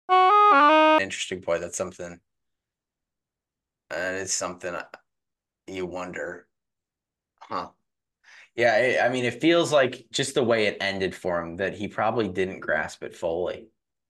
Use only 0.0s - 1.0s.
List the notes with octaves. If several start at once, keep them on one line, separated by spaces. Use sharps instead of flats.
F#4
G#4
C#4
D4
D#4